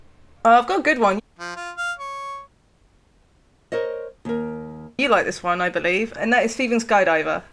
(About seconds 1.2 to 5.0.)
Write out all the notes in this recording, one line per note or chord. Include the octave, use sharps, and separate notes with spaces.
F3
F4
F5
C#5
A#4 C5 C#5 D#5
D#2 A#4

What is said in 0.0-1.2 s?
Uh, I've got a good one.